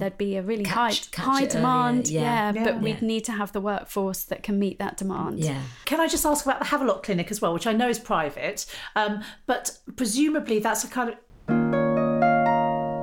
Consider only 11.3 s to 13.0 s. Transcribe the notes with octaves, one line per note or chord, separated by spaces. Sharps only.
D#3 A#3 C#4 F4
C#5
D#5
F5
A#5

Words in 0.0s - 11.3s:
there'd be a really Catch- high catch high demand. yeah. Yeah, Yeah. but we'd Yeah. need to have the workforce that can meet that demand. Yeah. Can I just ask about the Havelock Clinic as well, which I know is private, um, but presumably that's a kind of